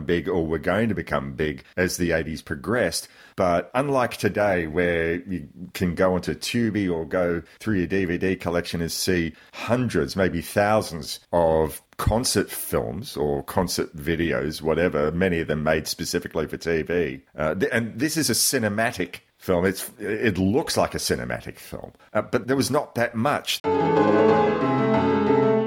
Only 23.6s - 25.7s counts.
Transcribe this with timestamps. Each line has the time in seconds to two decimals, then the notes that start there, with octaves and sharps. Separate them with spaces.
23.64 F#2 A4
23.74 G#4
23.80 E3 A4
23.96 G#2 G#4 C5
24.07 G#4 C5
24.12 A3
24.18 A4 C#5
24.28 E2 G#4 C5
24.46 E3
24.61 C3
24.78 A3
24.94 F#2 A4
25.10 G#3
25.26 C3 A4
25.42 A3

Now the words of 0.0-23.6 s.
big or were going to become big as the 80s progressed. But unlike today, where you can go onto Tubi or go through your DVD collection and see hundreds, maybe thousands of concert films or concert videos, whatever, many of them made specifically for TV. Uh, and this is a cinematic film. It's it looks like a cinematic film, uh, but there was not that much.